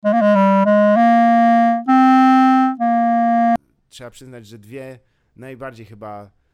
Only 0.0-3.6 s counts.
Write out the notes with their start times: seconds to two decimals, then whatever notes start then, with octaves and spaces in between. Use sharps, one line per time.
0.05 G#3
0.13 A#3
0.21 G#3
0.35 G3
0.66 G#3
0.96 A#3
1.88 C4
2.79 A#3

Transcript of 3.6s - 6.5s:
trzeba przyznać, że dwie najbardziej chyba